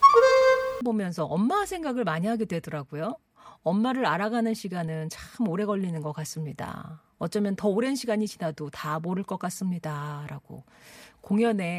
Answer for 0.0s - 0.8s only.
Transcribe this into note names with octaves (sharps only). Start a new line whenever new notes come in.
C#6
D6
A#4
C5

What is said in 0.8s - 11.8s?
보면서 엄마 생각을 많이 하게 되더라고요. 엄마를 알아가는 시간은 참 오래 걸리는 것 같습니다. 어쩌면 더 오랜 시간이 지나도 다 모를 것 같습니다. 라고. 공연에